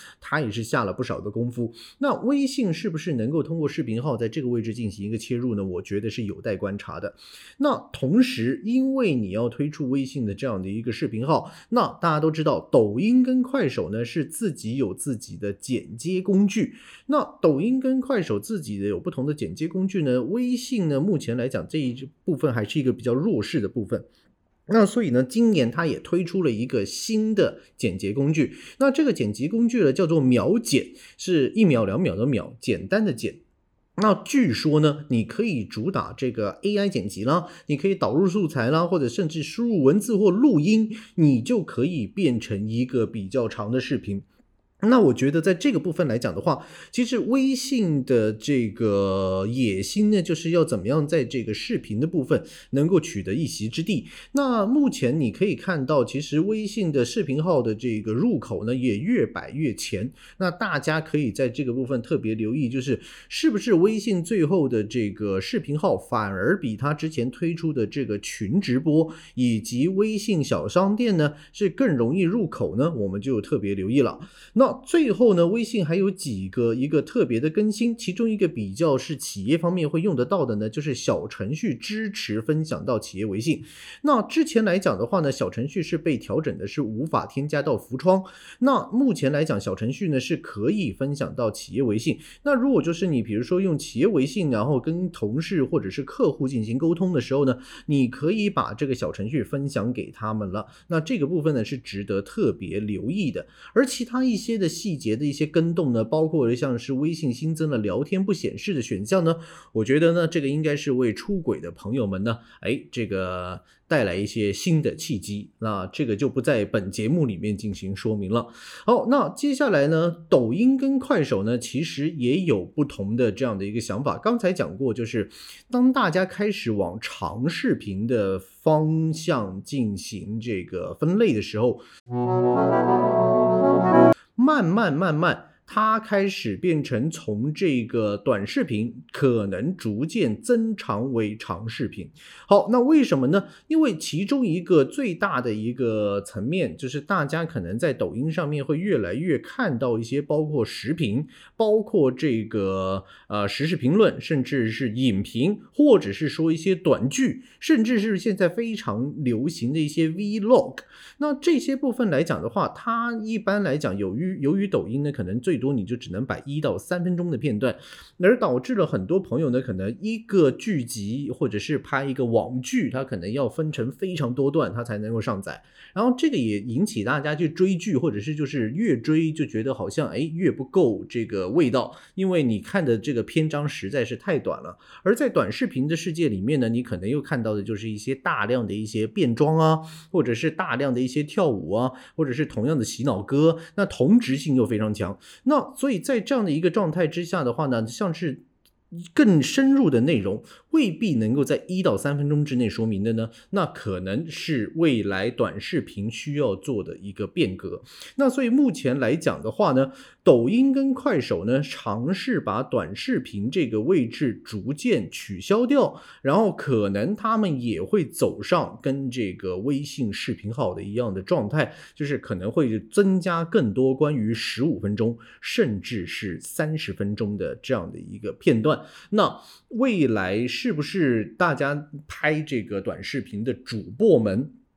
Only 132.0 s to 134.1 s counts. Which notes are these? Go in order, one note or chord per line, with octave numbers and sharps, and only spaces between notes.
B2
F#3
B2
F#3 A3 C#4
B2 E4 G4
F#3 G3 B3
B2 A3
F#3
B2
F#3
B2 A3 C#4
F#3
F#4
B2 C#4 E4